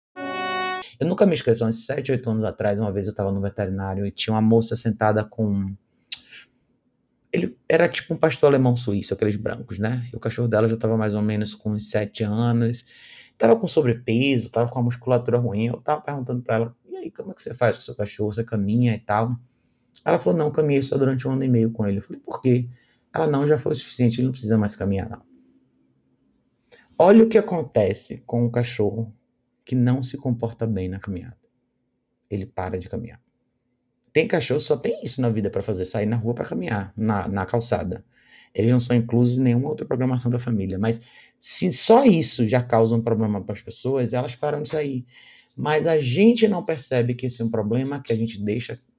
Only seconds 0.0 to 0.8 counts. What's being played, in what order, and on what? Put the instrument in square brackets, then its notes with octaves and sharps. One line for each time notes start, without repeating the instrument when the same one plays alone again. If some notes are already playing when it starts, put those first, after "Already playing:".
[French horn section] G2 B2 C#4 [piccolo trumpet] F#4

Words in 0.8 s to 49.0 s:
Eu nunca me esqueço, uns 7, 8 anos atrás, uma vez eu estava no veterinário e tinha uma moça sentada com. Ele era tipo um pastor alemão suíço, aqueles brancos, né? E o cachorro dela já estava mais ou menos com uns 7 anos. Tava com sobrepeso, tava com a musculatura ruim. Eu tava perguntando para ela: e aí, como é que você faz com o seu cachorro? Você caminha e tal? Ela falou: não, caminhei só durante um ano e meio com ele. Eu falei: por quê? Ela não, já foi o suficiente, ele não precisa mais caminhar, não. Olha o que acontece com um cachorro que não se comporta bem na caminhada. Ele para de caminhar. Tem cachorro só tem isso na vida para fazer, sair na rua para caminhar, na, na calçada. Eles não são inclusos em nenhuma outra programação da família. Mas se só isso já causa um problema para as pessoas, elas param de sair. Mas a gente não percebe que esse é um problema que a gente deixa